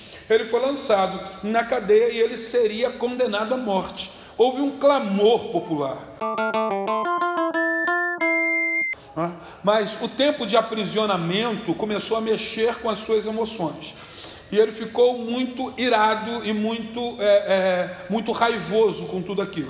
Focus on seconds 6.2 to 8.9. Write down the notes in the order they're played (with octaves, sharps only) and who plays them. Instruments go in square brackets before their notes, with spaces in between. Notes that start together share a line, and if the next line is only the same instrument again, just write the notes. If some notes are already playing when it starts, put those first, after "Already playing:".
[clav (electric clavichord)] A3 [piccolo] D6
[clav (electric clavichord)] A3 [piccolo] F6
[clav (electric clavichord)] A3 [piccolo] D6
[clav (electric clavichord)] G3
[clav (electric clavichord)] A3 [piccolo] C6
[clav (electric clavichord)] F4
F4
E4
[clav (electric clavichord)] E4 [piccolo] A6
[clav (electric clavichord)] F4
[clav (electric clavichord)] E4 [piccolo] C7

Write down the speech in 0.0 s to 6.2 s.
ele foi lançado na cadeia e ele seria condenado à morte houve um clamor popular.